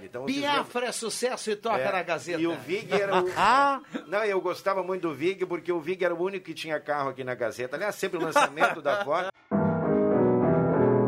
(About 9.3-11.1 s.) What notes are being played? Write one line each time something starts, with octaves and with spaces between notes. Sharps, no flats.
G2 E3 G3 A#3
D#3 G#3 C4 D#4
B2 F#3 B3 D4
F2 C3 E3 G3
B2 G#3 C#4 E4 A4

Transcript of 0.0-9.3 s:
Então, Biafra é sucesso e toca É, na Gazeta. E o Vig era o. Não, eu gostava muito do Vig, porque o Vig era o único que tinha carro aqui na Gazeta. Aliás, sempre o lançamento da